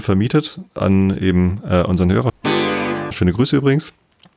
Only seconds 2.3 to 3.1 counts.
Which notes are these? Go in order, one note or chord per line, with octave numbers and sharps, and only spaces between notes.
G1 D3 G#3 B3 F4 G4